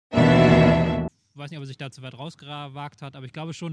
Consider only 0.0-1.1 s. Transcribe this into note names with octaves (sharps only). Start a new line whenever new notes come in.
A1 D#2 B2 E3 D4 E5